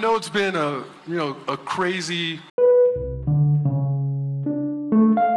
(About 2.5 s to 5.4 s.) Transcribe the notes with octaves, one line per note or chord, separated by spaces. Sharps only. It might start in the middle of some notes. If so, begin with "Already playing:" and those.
B4
C2
D3
C#3
D4
A3
F5